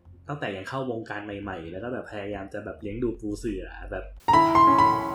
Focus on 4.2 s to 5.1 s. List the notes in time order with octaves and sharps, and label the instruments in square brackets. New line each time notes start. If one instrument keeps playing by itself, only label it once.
[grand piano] A#5
E4 B5
C6
C#4
B5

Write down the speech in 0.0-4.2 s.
ตั้งแต่ยังเข้าวงการใหม่ ๆ แล้วก็แบบพยายามจะแบบเลี้ยงดูปูเสือแบบ